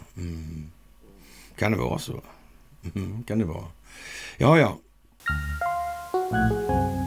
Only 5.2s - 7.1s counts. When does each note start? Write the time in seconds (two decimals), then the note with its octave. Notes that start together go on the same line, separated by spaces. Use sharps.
5.26 D2 F6 A#6
5.61 F5 C6
6.14 F#4
6.31 A#1 A2 F#5 F#6 G#6
6.50 G#4
6.69 C2 F#2 C4 G#5